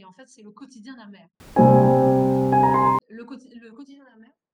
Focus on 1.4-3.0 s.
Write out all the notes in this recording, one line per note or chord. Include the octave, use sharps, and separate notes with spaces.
C3 G3 C4 G#5
G#5
A#5
C6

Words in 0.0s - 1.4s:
en fait, c'est le quotidien d'un maire.